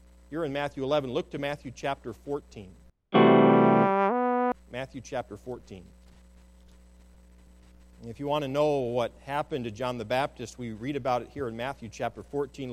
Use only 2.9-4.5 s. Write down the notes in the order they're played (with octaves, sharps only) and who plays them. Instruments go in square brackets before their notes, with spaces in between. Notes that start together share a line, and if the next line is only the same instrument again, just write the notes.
[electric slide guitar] C3 E3 A3 C4 F#4 [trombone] G3
[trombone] B3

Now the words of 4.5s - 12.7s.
Matthew chapter 14. If you want to know what happened to John the Baptist, we read about it here in Matthew chapter 14.